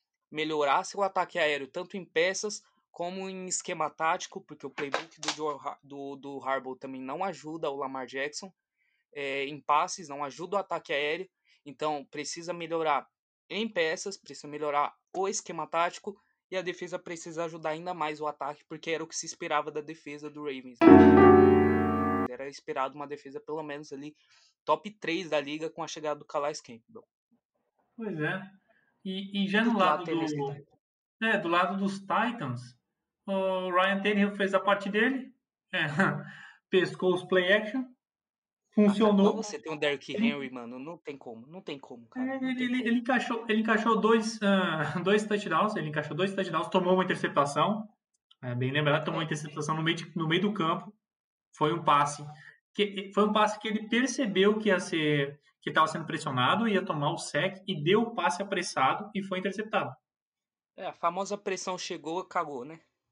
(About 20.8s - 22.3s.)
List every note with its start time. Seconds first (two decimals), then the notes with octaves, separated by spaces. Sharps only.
20.81 E4
20.87 F#2 D3 A3 F#4
21.17 G4
21.22 F#4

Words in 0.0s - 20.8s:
melhorar seu ataque aéreo tanto em peças como em esquema tático, porque o playbook do, do, do Harbaugh também não ajuda o Lamar Jackson é, em passes, não ajuda o ataque aéreo, então precisa melhorar em peças, precisa melhorar o esquema tático e a defesa precisa ajudar ainda mais o ataque, porque era o que se esperava da defesa do Ravens.